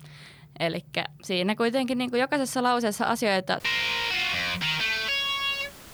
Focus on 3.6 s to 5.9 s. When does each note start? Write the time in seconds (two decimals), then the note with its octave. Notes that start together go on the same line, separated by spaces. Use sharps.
3.65 A#4 C5
4.10 F4 F#4
4.33 F2
4.62 D#3
4.81 A3
5.08 C#5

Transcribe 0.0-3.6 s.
Eli siinä kuitenkin niin kuin jokaisessa lauseessa asioita